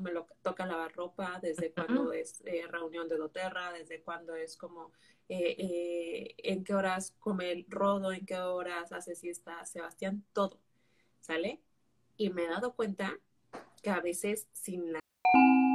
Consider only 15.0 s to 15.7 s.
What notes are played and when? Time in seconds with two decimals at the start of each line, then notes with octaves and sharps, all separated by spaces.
15.25 F#5
15.34 C4 G#5